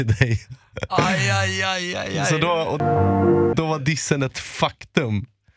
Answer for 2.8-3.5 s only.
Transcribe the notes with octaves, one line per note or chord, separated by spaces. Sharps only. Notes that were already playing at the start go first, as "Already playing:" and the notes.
Already playing: G2 D3 F3 A#3 F4
G2
D3 F3 A#3 F4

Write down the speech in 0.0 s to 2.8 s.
dig. Aj, aj, aj, aj, aj. Så då, och